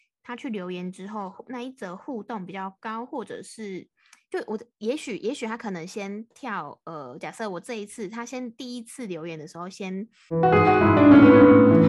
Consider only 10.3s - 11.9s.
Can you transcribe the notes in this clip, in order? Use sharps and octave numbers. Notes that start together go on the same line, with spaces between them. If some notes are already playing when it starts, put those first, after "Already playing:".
Already playing: E3
F#4
G#2 G#4
F#4
G#2 E4
D4
A2 C#4
B3
C#4
A2
E3